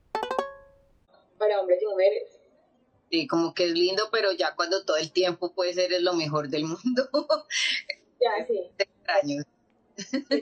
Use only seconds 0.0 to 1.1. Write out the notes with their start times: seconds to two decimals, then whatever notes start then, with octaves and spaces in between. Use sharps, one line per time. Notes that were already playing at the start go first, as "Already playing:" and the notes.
0.15 A4
0.23 B4
0.31 C5
0.39 C#5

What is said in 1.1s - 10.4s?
para hombres y mujeres. Sí, como que es lindo, pero ya cuando todo el tiempo puede ser lo mejor del mundo. ya, sí. Te extraño.